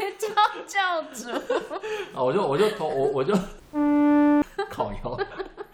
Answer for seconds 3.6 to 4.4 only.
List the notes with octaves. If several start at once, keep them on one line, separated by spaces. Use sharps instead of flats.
D4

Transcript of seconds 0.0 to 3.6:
教教主。啊，我就我就投我我就